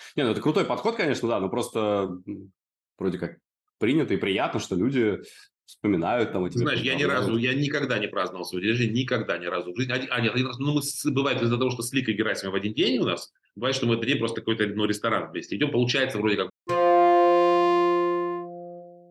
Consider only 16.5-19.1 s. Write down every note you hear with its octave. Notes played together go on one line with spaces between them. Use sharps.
F3 F4